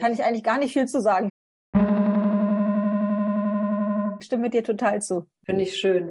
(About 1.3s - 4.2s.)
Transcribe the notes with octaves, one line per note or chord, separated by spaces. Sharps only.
G3 G#3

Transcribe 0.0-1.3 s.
kann ich eigentlich gar nicht viel zu sagen.